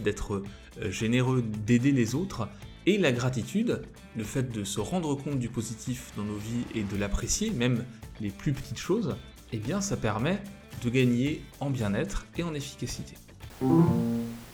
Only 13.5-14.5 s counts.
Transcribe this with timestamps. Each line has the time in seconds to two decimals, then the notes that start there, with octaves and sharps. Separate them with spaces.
13.61 C3
13.70 E3
13.78 F3
13.87 A#2